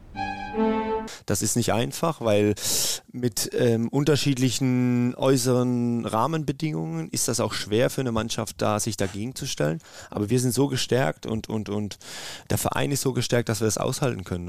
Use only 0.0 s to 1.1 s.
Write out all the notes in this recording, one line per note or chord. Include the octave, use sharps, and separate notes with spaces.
G2 G5 G#5
G#3 A3 C4 A4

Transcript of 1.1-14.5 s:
Das ist nicht einfach, weil mit ähm, unterschiedlichen äußeren Rahmenbedingungen ist das auch schwer für eine Mannschaft da, sich dagegen zu stellen. Aber wir sind so gestärkt und, und, und der Verein ist so gestärkt, dass wir das aushalten können.